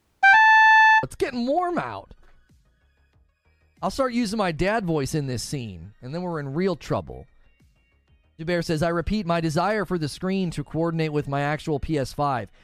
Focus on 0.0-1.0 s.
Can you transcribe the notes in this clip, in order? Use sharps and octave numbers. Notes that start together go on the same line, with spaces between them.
G5
A5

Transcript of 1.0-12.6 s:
It's getting warm out. I'll start using my dad voice in this scene, and then we're in real trouble. Zubair says, I repeat, my desire for the screen to coordinate with my actual PS5.